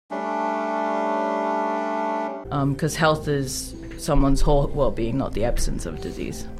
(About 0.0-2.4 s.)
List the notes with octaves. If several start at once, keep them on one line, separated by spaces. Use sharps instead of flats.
G3 A3 C#4 D4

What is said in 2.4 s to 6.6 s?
Because health is someone's whole well being, not the absence of disease.